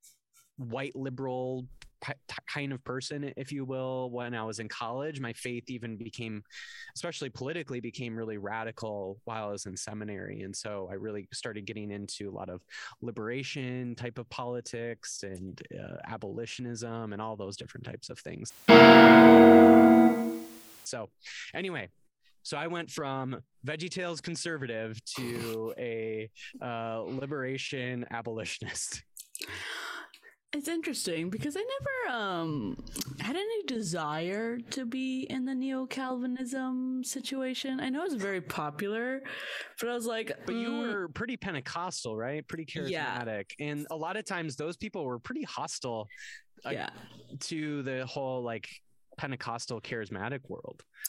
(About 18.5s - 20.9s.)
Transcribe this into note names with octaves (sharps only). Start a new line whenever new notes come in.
A#3 B3 E4 A#4